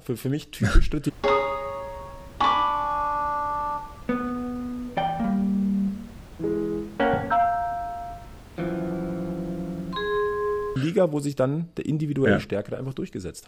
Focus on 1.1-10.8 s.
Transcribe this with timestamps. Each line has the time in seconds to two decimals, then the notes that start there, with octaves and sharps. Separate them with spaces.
1.24 G#4 C#5 A#5 D#6
2.40 D4 G#5 B5 C#6 D6
4.09 B3
4.97 E2 D5 G5
5.20 G3 A#3
6.39 E3 G#3
7.00 A#3 C#4 F#5 G5 A5 A#5
7.30 F5 A#5 E6 G6
8.58 F#2 E3 F3
9.93 G#4 C6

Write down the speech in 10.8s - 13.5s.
Liga, wo sich dann der individuelle ja. Stärke einfach durchgesetzt